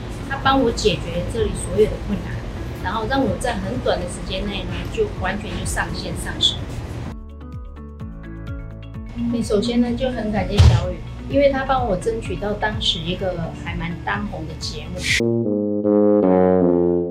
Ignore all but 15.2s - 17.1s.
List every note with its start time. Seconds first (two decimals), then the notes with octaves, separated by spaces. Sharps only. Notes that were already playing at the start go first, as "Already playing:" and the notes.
Already playing: A#2
15.45 G#2
15.84 G#2
16.22 F#2
16.61 F2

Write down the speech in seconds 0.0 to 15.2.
她帮我解决这里所有的困难，然后让我在很短的时间内呢，就完全就上线上手。你首先呢就很感谢小雨。因为他帮我争取到当时一个还蛮当红的节目，